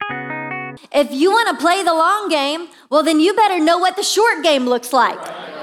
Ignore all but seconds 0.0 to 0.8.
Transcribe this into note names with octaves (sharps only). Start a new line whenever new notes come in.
G#4
C#3 B3 F#4
D#4
F#4